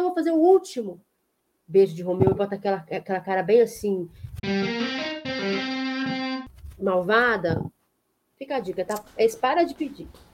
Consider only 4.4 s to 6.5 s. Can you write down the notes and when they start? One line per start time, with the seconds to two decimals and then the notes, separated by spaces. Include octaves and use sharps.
4.44 G3
4.62 A#3
4.80 C4
4.98 D#4
5.25 C4
5.39 G3
5.52 C4
6.07 C4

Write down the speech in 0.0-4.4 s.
eu vou fazer o último beijo de Romeu e bota aquela, aquela cara bem assim,